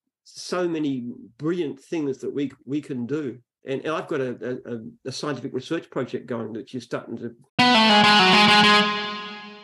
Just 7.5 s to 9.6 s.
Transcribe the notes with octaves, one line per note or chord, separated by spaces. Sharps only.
B3
A3
G#3
G#3
F#3
G#3
G#3
G#3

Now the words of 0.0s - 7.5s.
so many brilliant things that we we can do. And, and I've got a, a, a scientific research project going that is starting to